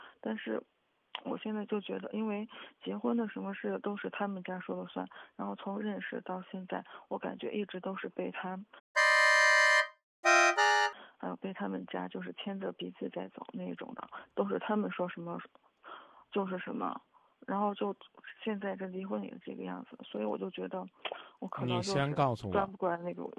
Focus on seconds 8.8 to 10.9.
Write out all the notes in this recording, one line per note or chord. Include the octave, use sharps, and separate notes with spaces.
D5 D#5 B5 C6 G6
F4 D#5 E5 G5 D#6
G#4 D5 A#5 F6 F#6